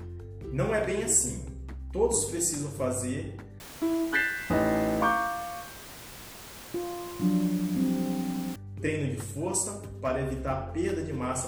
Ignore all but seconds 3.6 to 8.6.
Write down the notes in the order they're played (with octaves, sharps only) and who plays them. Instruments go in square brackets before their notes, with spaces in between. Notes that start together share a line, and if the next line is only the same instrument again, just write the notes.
[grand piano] E4
F#6 G6 A6 B6 C7 E7
A1 D#4 B4 D#5
F5 A#5 C#6 D6 G6
[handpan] F4
F3 F#3 D4
G3 C4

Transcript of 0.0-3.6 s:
Não é bem assim. Todos precisam fazer